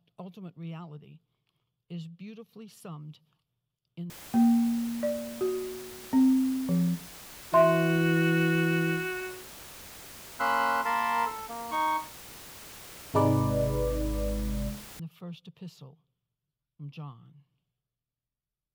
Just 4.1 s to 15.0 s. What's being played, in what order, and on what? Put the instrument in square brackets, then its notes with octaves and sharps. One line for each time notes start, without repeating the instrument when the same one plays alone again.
[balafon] A#3
D5
F#4
C4
F3
[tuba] E3 [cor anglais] F#4 [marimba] E5 C6
[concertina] A#3 C#4 B5 C6 E6 F#6
A#3 A#4 A5 B5 C6
A4
A#3
D#4 C#6
[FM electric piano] G#1 C3 G#3 D#4 B4 D5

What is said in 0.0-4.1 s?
ultimate reality is beautifully summed in